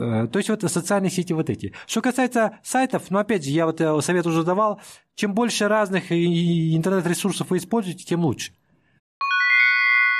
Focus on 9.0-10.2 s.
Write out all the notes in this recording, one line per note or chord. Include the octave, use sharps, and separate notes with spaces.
C#6
F#6
B6
C7
C#7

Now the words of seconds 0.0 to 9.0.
Э, то есть вот социальные сети вот эти. Что касается сайтов, ну опять же, я вот э, совет уже давал, чем больше разных интернет-ресурсов вы используете, тем лучше.